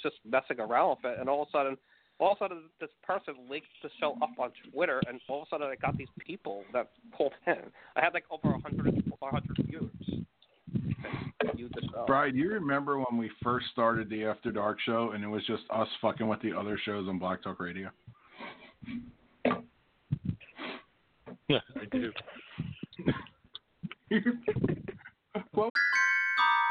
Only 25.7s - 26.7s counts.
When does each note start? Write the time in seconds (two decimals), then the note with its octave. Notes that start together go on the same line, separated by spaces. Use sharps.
25.75 F6 F#6 G#6 A6 B6
25.93 C6 G6 B6 C#7
26.37 A#5 B5 D6 D#6 G6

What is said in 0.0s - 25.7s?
just messing around with it, and all of a sudden, all of a sudden, this person linked the show up on Twitter, and all of a sudden, I got these people that pulled in. I had like over a hundred, hundred viewers. that viewed the show. Brian, do you remember when we first started the After Dark show and it was just us fucking with the other shows on Blog Talk Radio? Yeah, I do. what